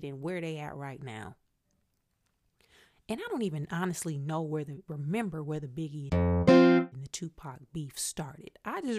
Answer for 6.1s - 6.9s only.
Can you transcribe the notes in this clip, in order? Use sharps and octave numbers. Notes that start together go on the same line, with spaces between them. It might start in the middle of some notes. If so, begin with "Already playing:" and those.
F2
F3 C4 F4 C5